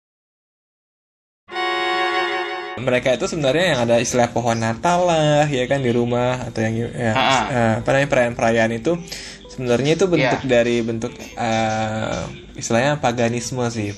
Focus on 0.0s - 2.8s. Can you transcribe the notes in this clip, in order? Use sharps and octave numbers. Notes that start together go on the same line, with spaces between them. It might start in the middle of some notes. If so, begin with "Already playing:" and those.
F4 F#4 G#4 C#5 F#5 A#5